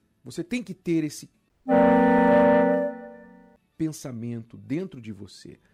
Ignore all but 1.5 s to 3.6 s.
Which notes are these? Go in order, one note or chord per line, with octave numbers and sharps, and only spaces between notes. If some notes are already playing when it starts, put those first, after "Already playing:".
F#3 A#3 C4 A#4 B4 D5